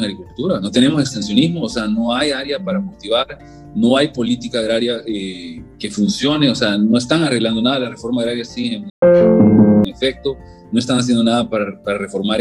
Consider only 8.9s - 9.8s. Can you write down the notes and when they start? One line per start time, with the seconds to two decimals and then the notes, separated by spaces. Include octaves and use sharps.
9.02 F3 C5
9.20 A3
9.39 G#2
9.58 G#2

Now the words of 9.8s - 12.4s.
efecto, no están haciendo nada para, para reformar